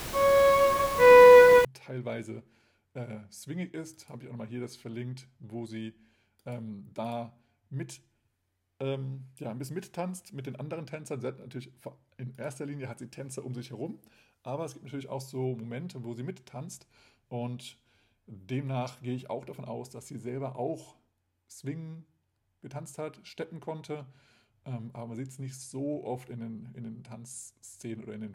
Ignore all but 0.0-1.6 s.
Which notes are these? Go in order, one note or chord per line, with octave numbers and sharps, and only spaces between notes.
C#5
B4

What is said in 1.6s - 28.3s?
teilweise äh, swingig ist, habe ich auch nochmal hier das verlinkt, wo sie ähm, da mit ähm, ja, ein bisschen mittanzt mit den anderen Tänzern. Sie hat natürlich in erster Linie hat sie Tänzer um sich herum, aber es gibt natürlich auch so Momente, wo sie mittanzt und Demnach gehe ich auch davon aus, dass sie selber auch Swing getanzt hat, steppen konnte. Ähm, aber man sieht es nicht so oft in den, in den Tanzszenen oder in den